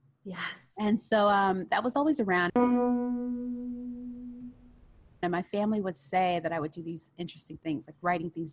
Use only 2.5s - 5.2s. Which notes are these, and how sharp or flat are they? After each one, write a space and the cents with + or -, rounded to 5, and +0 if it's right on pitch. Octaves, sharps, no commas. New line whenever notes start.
B3 -15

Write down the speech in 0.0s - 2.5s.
Yes. And so um, that was always around.